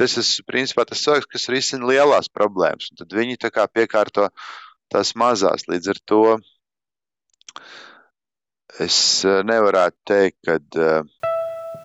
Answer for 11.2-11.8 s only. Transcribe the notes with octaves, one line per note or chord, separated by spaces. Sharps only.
E5